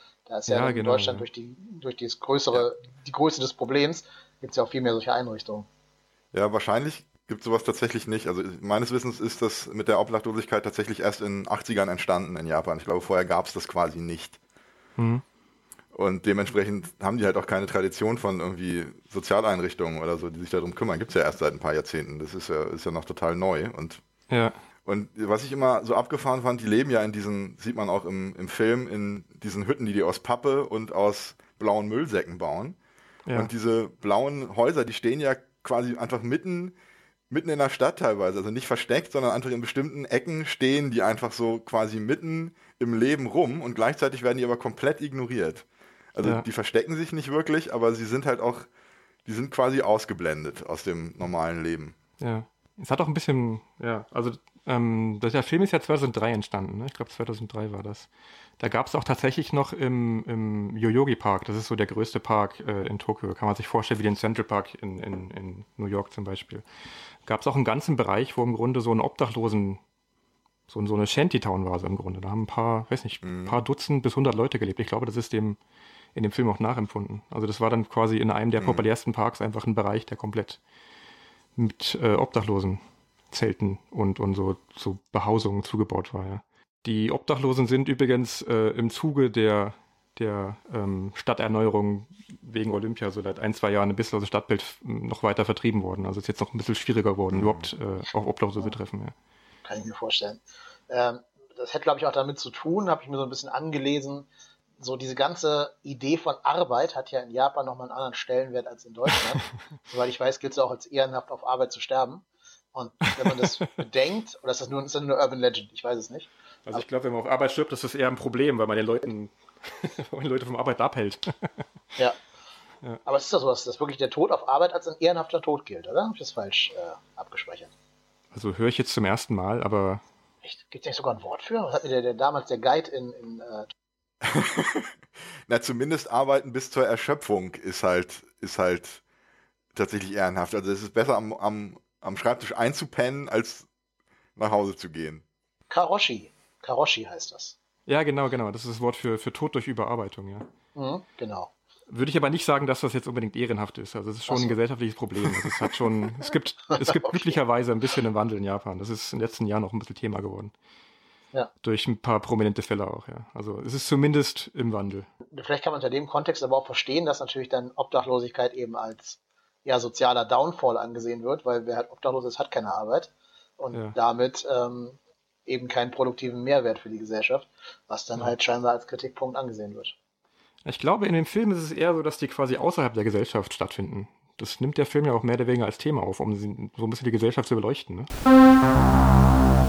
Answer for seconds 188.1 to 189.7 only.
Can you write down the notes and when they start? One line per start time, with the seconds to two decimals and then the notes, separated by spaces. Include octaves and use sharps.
188.26 C4
188.62 C3
188.75 C2
188.93 C2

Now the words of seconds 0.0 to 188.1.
Da ist ja, ja in genau, Deutschland durch die durch das größere, die Größe des Problems gibt es ja auch viel mehr solche Einrichtungen. Ja, wahrscheinlich gibt sowas tatsächlich nicht. Also meines Wissens ist das mit der Obdachlosigkeit tatsächlich erst in den 80ern entstanden in Japan. Ich glaube, vorher gab es das quasi nicht. Mhm. Und dementsprechend haben die halt auch keine Tradition von irgendwie Sozialeinrichtungen oder so, die sich darum kümmern. Gibt's ja erst seit ein paar Jahrzehnten. Das ist ja, ist ja noch total neu. Und, ja. und was ich immer so abgefahren fand, die leben ja in diesen, sieht man auch im, im Film, in diesen Hütten, die die aus Pappe und aus blauen Müllsäcken bauen. Ja. Und diese blauen Häuser, die stehen ja quasi einfach mitten mitten in der Stadt teilweise, also nicht versteckt, sondern einfach in bestimmten Ecken stehen die einfach so quasi mitten im Leben rum und gleichzeitig werden die aber komplett ignoriert. Also ja. die verstecken sich nicht wirklich, aber sie sind halt auch, die sind quasi ausgeblendet aus dem normalen Leben. Ja. Es hat auch ein bisschen, ja, also ähm, der Film ist ja 2003 entstanden, ne? ich glaube 2003 war das. Da gab es auch tatsächlich noch im, im Yoyogi Park, das ist so der größte Park äh, in Tokio, kann man sich vorstellen wie den Central Park in, in, in New York zum Beispiel gab es auch einen ganzen Bereich, wo im Grunde so ein Obdachlosen, so, so eine Shantytown war so im Grunde. Da haben ein paar, weiß nicht, ein mhm. paar Dutzend bis hundert Leute gelebt. Ich glaube, das ist dem in dem Film auch nachempfunden. Also das war dann quasi in einem der mhm. populärsten Parks einfach ein Bereich, der komplett mit äh, Obdachlosen Zelten und, und so, so Behausungen zugebaut war, ja. Die Obdachlosen sind übrigens äh, im Zuge der der ähm, Stadterneuerung wegen Olympia so seit ein, zwei Jahren ein bisschen aus dem Stadtbild noch weiter vertrieben worden. Also ist jetzt noch ein bisschen schwieriger geworden, mhm. überhaupt äh, auch Obdachlose zu treffen. Ja. Kann ich mir vorstellen. Ähm, das hätte, glaube ich, auch damit zu tun, habe ich mir so ein bisschen angelesen, so diese ganze Idee von Arbeit hat ja in Japan nochmal einen anderen Stellenwert als in Deutschland. Soweit ich weiß, gilt es auch als ehrenhaft auf Arbeit zu sterben. Und wenn man das bedenkt, oder ist das nur, ist das nur Urban Legend? Ich weiß es nicht. Also ich glaube, wenn man auf Arbeit stirbt, ist das eher ein Problem, weil man den Leuten wenn Leute vom Arbeit abhält. ja. ja. Aber es ist doch so, dass wirklich der Tod auf Arbeit als ein ehrenhafter Tod gilt, oder? Habe ich das falsch äh, abgespeichert? Also höre ich jetzt zum ersten Mal, aber. Echt? Gibt es nicht sogar ein Wort für? Was hat mir der, der damals der Guide in. in äh Na, zumindest arbeiten bis zur Erschöpfung ist halt, ist halt tatsächlich ehrenhaft. Also es ist besser am, am, am Schreibtisch einzupennen, als nach Hause zu gehen. Karoshi. Karoshi heißt das. Ja, genau, genau. Das ist das Wort für, für Tod durch Überarbeitung, ja. Mhm, genau. Würde ich aber nicht sagen, dass das jetzt unbedingt ehrenhaft ist. Also es ist schon so. ein gesellschaftliches Problem. Also es hat schon, es gibt, es gibt okay. glücklicherweise ein bisschen einen Wandel in Japan. Das ist in den letzten Jahren auch ein bisschen Thema geworden. Ja. Durch ein paar prominente Fälle auch, ja. Also es ist zumindest im Wandel. Vielleicht kann man unter dem Kontext aber auch verstehen, dass natürlich dann Obdachlosigkeit eben als ja, sozialer Downfall angesehen wird, weil wer halt obdachlos ist, hat keine Arbeit. Und ja. damit ähm, eben keinen produktiven Mehrwert für die Gesellschaft, was dann ja. halt scheinbar als Kritikpunkt angesehen wird. Ich glaube, in dem Film ist es eher so, dass die quasi außerhalb der Gesellschaft stattfinden. Das nimmt der Film ja auch mehr oder weniger als Thema auf, um so ein bisschen die Gesellschaft zu beleuchten. Ne?